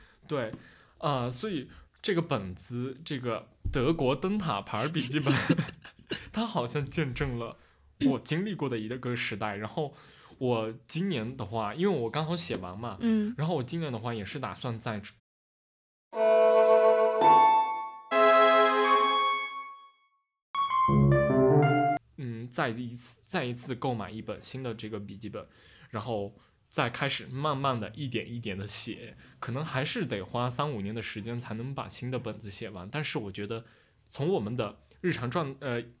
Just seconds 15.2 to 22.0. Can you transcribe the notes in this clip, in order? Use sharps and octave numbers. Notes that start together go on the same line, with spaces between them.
A3 B4
A5 C#6
C4 G#4 E5
C#6
C#6
C6
C#2
D5
C3
D3
F5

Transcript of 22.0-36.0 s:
嗯再一次再一次购买一本新的这个笔记本，然后再开始慢慢的一点一点的写，可能还是得花三五年的时间才能把新的本子写完。但是我觉得从我们的日常状呃